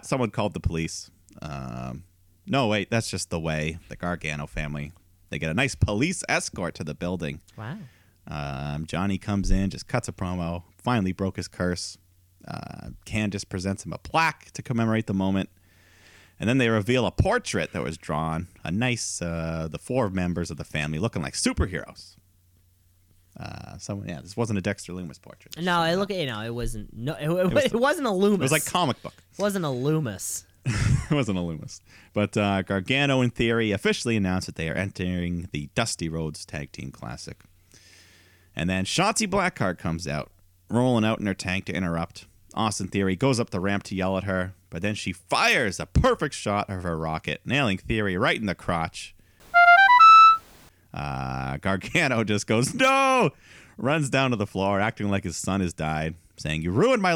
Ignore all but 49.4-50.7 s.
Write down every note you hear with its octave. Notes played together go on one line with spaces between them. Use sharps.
F5
F5
G5
B5
E6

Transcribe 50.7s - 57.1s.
Uh, Gargano just goes, No! Runs down to the floor, acting like his son has died, saying, You ruined my